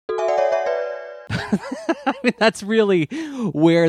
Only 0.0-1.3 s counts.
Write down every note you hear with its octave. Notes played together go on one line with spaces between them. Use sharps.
F#4 A4
E5 G#5
D5 F#5
C#5 E5
C#5 E5
B4 D5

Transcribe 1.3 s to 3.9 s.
I mean, that's really where